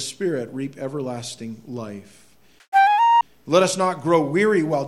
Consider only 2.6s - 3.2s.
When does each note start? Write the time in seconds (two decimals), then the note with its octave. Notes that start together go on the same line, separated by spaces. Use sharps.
2.74 G5
2.87 G#5
2.99 A#5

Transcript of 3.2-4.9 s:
Let us not grow weary while